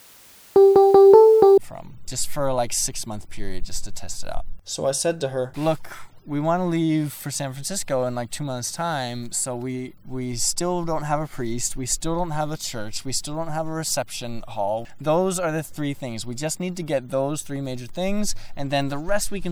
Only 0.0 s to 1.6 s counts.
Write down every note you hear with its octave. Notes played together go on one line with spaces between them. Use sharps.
G4
G4
G4
A4
G4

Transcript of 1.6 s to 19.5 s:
from just for like six month period just to test it out. So i said to her look we want to leave for San Francisco in like two months' time, so we we still don't have a priest, we still don't have a church, we still don't have a reception hall. Those are the three things. We just need to get those three major things, and then the rest we can